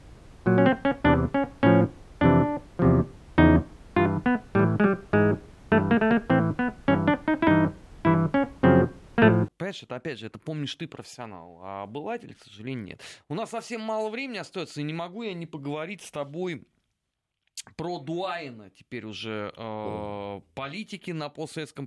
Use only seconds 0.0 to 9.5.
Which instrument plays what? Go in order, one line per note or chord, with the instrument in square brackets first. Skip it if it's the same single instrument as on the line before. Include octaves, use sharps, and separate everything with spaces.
[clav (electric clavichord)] A#2 F#3
C#4
C4
C#4
E2 C3 E3 D4
C#4
A2 F3 C#4
F2 C3 E3 D4
E2 C3 F3
E2 C#3 F3 D#4
G2 E3 F4
B3
A2 G3
E3
G#3
G3
G#2 E3 G#3
G2 E3 A3
A#3
A3
A#3
A2 E3 C4
B3
G2 E3 C#4
D4
D#4
E4
G2 E3 D#4
G2 E3 E4
C#4
F#2 C#3 F3 C4
A#3
A2 F3 A3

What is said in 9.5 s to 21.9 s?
понимаешь, это опять же, это помнишь ты профессионал, а обыватель, к сожалению, нет. У нас совсем мало времени остается, и не могу я не поговорить с тобой про Дуайна теперь уже э, политики на постсоветском